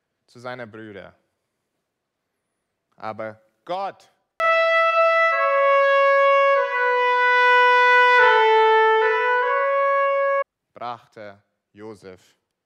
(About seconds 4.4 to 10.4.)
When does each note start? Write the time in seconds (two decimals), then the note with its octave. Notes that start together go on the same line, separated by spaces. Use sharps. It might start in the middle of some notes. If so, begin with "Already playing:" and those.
Already playing: E5
4.92 E5
5.33 C#5
6.56 B4
8.20 A4
9.02 B4
9.43 C#5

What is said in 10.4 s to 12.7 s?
brachte Josef